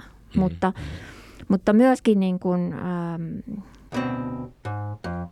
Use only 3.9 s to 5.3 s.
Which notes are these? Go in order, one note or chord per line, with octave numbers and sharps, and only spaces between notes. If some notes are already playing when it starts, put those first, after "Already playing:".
D2 B2 C4
G#2
F2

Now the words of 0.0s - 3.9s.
Mm. Mutta, mutta myöskin niin kuin, ähm,